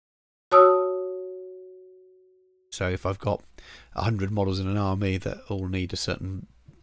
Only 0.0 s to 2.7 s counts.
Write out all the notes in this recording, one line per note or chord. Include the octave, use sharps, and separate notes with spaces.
F#4 C#5 A5 D#6 E6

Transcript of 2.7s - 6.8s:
So if I've got 100 models in an army that all need a certain